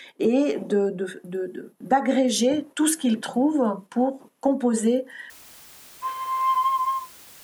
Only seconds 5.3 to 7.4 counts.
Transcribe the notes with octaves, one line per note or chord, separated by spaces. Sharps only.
C6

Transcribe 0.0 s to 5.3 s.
et de, de- de- d'agréger tout ce qu'il trouve pour composer